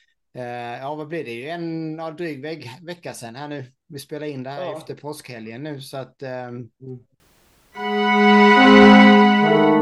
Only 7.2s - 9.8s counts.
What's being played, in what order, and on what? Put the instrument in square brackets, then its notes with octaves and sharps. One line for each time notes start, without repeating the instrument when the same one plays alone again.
[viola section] G#3 F#5 B5
[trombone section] C4
D#3 A3